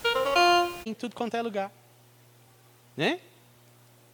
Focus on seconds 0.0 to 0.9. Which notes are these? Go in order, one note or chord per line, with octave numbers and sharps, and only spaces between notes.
A#4
C4
C#4
F4